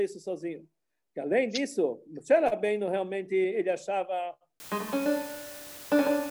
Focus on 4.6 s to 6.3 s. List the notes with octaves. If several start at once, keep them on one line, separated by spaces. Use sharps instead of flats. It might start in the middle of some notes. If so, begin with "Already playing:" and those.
G#3
A3
C#4
D4
D4
C#4
D4